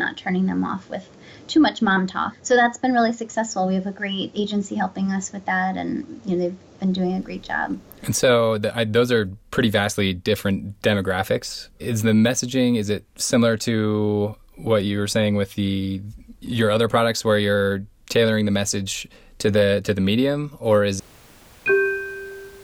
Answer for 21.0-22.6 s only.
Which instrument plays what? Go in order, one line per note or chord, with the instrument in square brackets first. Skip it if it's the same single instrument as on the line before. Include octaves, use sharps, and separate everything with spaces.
[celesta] G4 G6 D#7